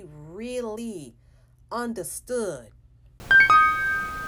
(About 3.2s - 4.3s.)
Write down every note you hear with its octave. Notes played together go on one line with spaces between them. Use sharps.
G6
C#7
D#6